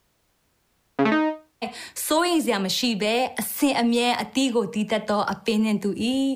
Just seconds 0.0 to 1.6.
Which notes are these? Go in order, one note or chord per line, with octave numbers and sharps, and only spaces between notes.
C#3
A3
D#4